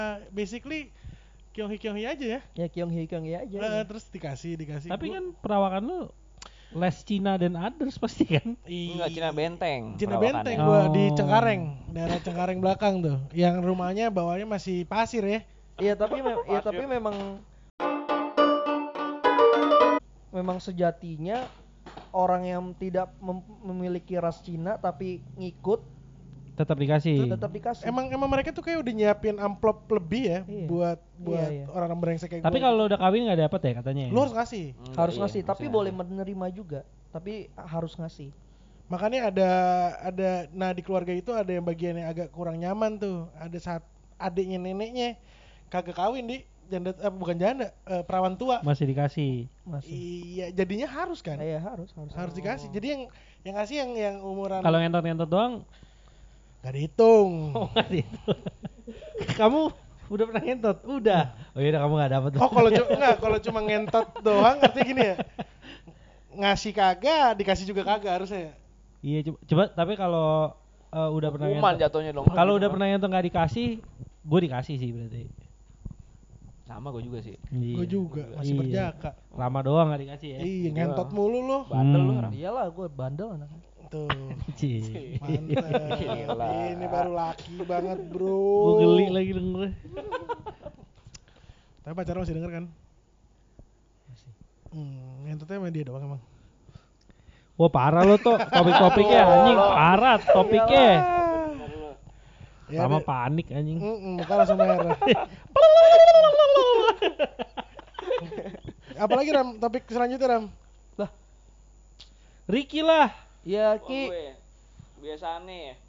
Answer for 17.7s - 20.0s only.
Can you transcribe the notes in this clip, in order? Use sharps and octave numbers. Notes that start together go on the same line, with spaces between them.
F3 G#3 D4
F3 G#3 D4
F3 G#3 D4 D5
F#3 D4
F#3 D4
F#3 D4 G#4 B4
A#4 D5
F#3 D4 F5
D#5
D5
F#3 B3 D4 B4 D#5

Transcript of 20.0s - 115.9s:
memang sejatinya orang yang tidak mem- memiliki ras Cina tapi ngikut Tetap dikasih. tetap dikasih. emang emang mereka tuh kayak udah nyiapin amplop lebih ya Iya. buat buat Iya, iya. orang-orang brengsek kayak Tapi gua. kalau udah kawin nggak dapet ya katanya? lu harus ngasih Enggak, harus iya, ngasih tapi maksudnya. boleh menerima juga. Tapi harus ngasih. Makanya ada ada nah di keluarga itu ada yang bagian yang agak kurang nyaman tuh ada saat adiknya neneknya kagak kawin di janda eh, bukan janda eh, perawan tua Masih dikasih. Masih. iya jadinya harus kan Iya harus harus. harus dikasih jadi yang yang kasih yang yang umuran Kalau ngentot-ngentot doang, nggak dihitung oh nggak gitu. kamu udah pernah ngentot? Udah. Oh iya kamu nggak dapet. oh kalau cu- enggak kalau cuma ngentot doang artinya gini ya ngasih kagak dikasih juga kagak harusnya ya? Iya coba, coba tapi kalau eh, udah pernah Hukuman ngentot. jatuhnya dong Kalau udah pernah ngentot nggak dikasih, gue dikasih sih berarti. sama gue juga sih gue juga masih Iya. berjaka Lama doang nggak dikasih ya. iya ngentot mulu loh bandel Hmm. orang Iyalah gue bandel anaknya. Tuh. Cie. Mantap. Ini baru laki banget, Bro. Gue geli lagi dengernya. Tapi pacar lo masih denger kan? Masih. Hmm, ngentutnya sama dia doang emang. Wah parah lo tuh topik-topiknya anjing parah topiknya. Ya, Sama panik anjing. Muka langsung merah. Apalagi Ram, topik selanjutnya Ram. Ricky lah. Ya Oh, Ki. Kebiasaannya ya.